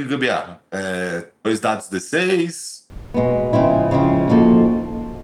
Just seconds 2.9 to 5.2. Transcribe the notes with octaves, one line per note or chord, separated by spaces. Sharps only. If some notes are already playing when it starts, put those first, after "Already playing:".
B2 G#3 B3
C#3 F3 G#3 C4 E4
C#3 F3 G#3 C4 E4
F3 A#3 D#4 F#4 A4